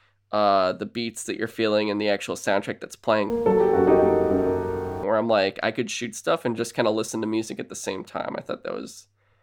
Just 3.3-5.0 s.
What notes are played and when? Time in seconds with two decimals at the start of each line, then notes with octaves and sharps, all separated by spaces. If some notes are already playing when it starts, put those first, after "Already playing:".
Already playing: A#3
3.46 F#3 A4
3.60 G4
3.73 F#2 F#4
3.87 D#4 G4
4.03 A#3
4.30 F#2